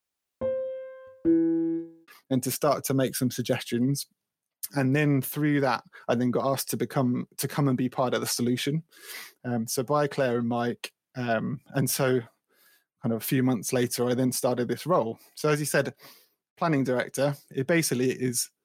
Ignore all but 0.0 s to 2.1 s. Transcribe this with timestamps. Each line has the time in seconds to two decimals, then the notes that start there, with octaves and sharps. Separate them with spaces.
0.41 C5
1.25 E3